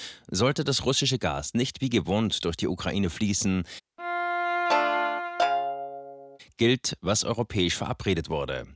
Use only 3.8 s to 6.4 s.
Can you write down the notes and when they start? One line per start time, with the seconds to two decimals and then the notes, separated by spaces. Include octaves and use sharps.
4.01 F4
4.70 A3 D4
5.40 C#3 F5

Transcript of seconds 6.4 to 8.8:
gilt, was europäisch verabredet wurde.